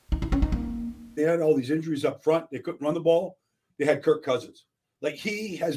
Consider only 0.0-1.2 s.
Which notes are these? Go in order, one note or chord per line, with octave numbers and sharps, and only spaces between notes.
D#4
E4
C#4
D#4
A#3